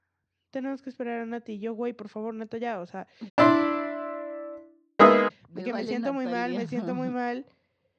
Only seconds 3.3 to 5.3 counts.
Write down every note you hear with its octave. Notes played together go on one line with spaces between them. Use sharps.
D4 E4 D5 C6
G#3 A#3 B3 D#4 G#4 E5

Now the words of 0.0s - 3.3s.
tenemos que esperar a Nati. Y yo, güey, por favor, Nata, ya, o sea,